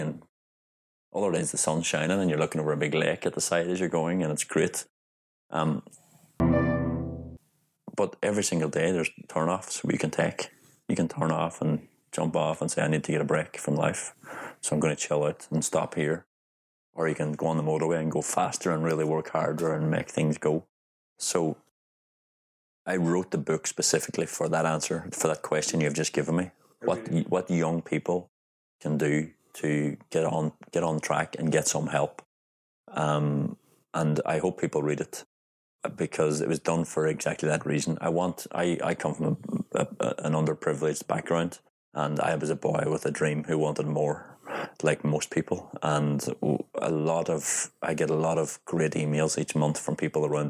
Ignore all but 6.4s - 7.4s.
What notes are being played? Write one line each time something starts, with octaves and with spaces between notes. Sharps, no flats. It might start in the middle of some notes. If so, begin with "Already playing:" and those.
Already playing: E2 C3 E3
D5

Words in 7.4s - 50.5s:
but every single day there's turn offs we can take. You can turn off and jump off and say, I need to get a break from life. So I'm going to chill out and stop here or you can go on the motorway and go faster and really work harder and make things go. So I wrote the book specifically for that answer, for that question you've just given me. What what young people can do to get on get on track and get some help. Um, and I hope people read it because it was done for exactly that reason. I want I, I come from a, a, an underprivileged background and I was a boy with a dream who wanted more like most people. And a lot of, I get a lot of great emails each month from people around